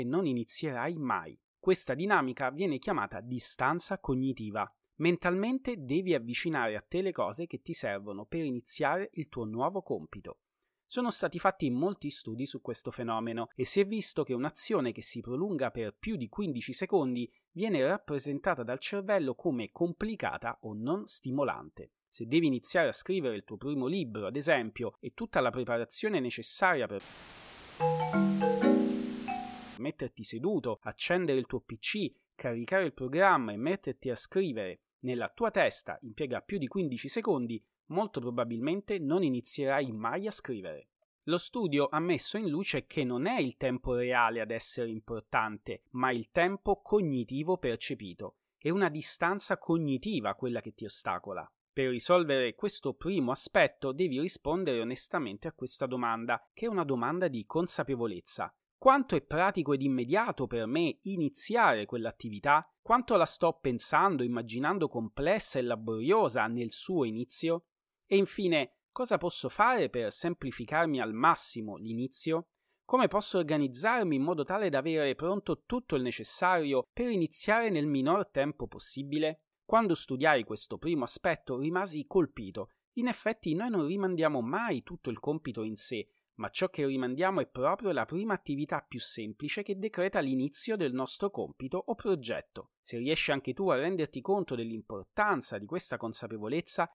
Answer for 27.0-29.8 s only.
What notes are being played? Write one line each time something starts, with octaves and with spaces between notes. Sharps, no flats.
D#3 B4 G#5
F#5 A5
G3 E4
A#4 B4 G#5
A3 B3 D#4 G4 C#5 D5
F#5 G5